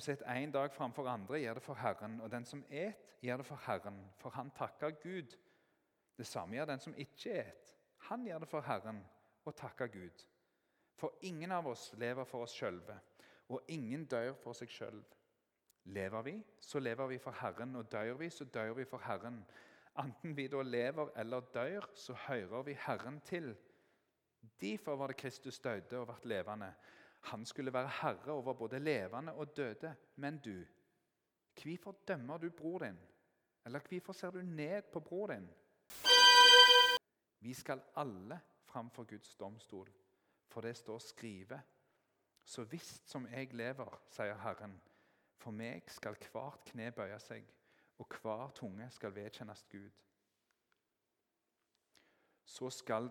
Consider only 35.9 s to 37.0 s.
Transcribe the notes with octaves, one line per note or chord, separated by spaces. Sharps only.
B4 G6